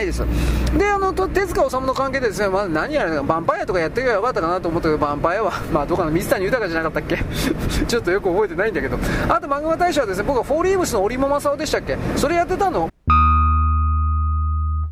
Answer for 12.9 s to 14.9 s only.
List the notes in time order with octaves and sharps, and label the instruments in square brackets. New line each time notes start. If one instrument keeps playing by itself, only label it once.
[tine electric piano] D#2 D#6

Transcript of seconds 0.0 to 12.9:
ですであの手塚治虫の関係でですね、まあ、何やらヴァンパイアとかやっていけばよかったかなと思ったけどヴァンパイアは まあどうかな水谷豊じゃなかったっけ？ちょっとよく覚えてないんだけど。あとマグマ大賞はですね僕はフォーリーブスの織茂正夫でしたっけ？それやってたの？